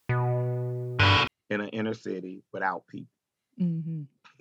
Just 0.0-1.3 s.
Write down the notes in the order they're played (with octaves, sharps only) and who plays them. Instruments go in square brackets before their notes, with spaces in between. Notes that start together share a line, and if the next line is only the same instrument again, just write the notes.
[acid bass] B2
[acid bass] G2 [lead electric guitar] B2 D3